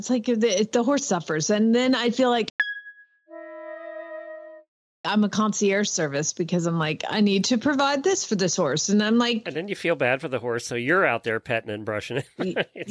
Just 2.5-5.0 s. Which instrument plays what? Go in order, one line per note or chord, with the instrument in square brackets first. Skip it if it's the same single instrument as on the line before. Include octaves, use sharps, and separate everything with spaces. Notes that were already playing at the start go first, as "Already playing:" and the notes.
[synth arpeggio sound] G#6
[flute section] E4 D#5